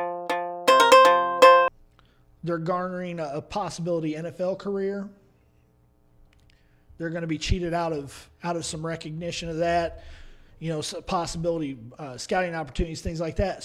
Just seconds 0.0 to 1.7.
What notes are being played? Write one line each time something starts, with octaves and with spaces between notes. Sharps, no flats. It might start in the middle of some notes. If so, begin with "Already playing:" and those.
Already playing: F3
F3
C3 C5
A#4
C5
F3
F3 C5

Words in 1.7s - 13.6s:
they're garnering a, a possibility NFL career. They're going to be cheated out of out of some recognition of that, you know, possibility uh, scouting opportunities, things like that.